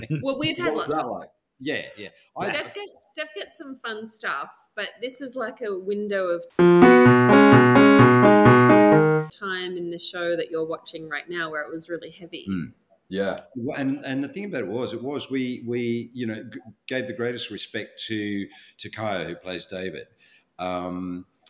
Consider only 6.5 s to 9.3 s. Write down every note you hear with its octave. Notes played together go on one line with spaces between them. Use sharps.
F3
B3 F#4
B2
G#3 C#4
B2
G#3 C#4
B2
G#3 D#4
B2
G#3 D#4
D#3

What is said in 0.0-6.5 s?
well, we've had What was lots that of like? Yeah, yeah. I, Steph gets Steph gets some fun stuff, but this is like a window of